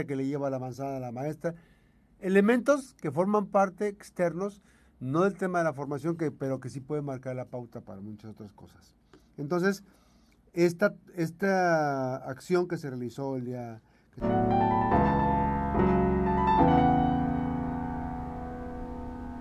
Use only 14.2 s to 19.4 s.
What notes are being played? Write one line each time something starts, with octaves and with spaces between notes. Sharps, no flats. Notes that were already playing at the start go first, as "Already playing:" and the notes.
Already playing: B1 A2 F#3 D5
F#5
G5
A5
B5
A5
C#2 C#3 E3 A5
A5
A5
C#2 C#3 F#3
A5
B5
A5
E2 C#3 E3 G5
F#5
F#5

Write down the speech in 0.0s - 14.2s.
que le lleva la manzana a la maestra. Elementos que forman parte externos, no del tema de la formación, que, pero que sí pueden marcar la pauta para muchas otras cosas. Entonces, esta, esta acción que se realizó el día que